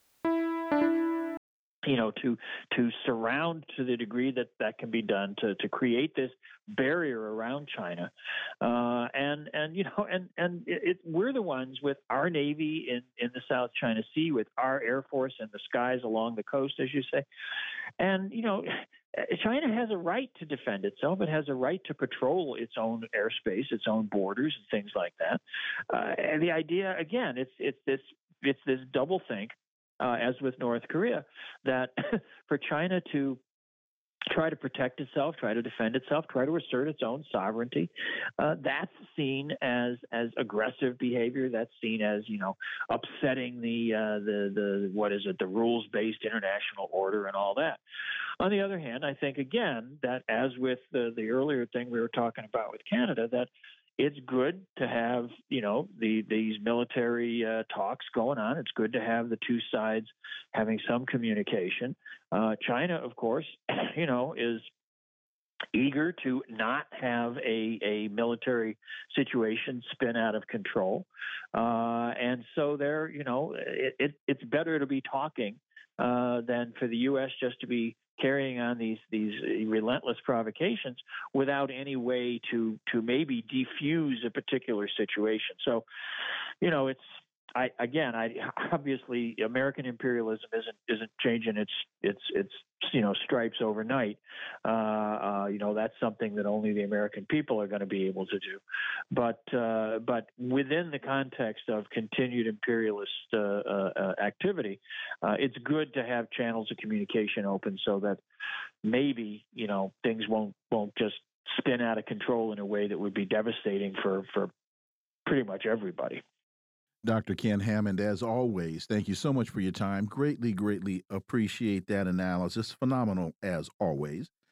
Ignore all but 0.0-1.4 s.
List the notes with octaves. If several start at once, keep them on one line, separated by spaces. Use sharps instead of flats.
E4
D4
E4